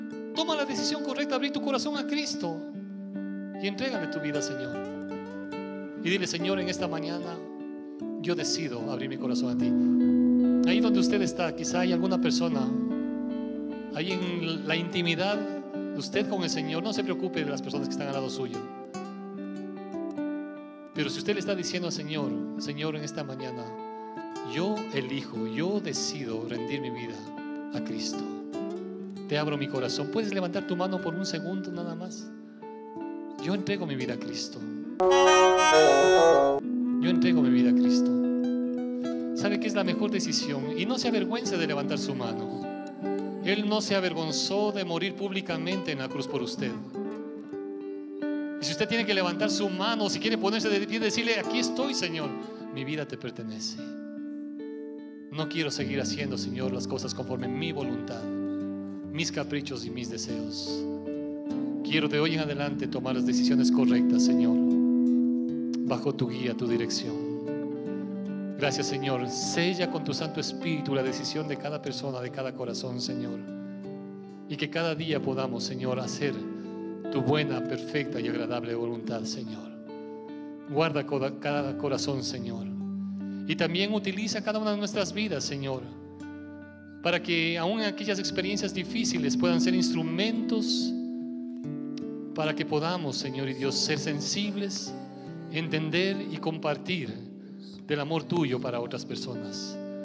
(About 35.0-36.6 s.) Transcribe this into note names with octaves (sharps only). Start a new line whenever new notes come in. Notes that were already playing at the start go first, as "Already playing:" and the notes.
Already playing: F#3
C#4
D#4
D#4
D#3 F#4
C#3
F#3
E3
C#3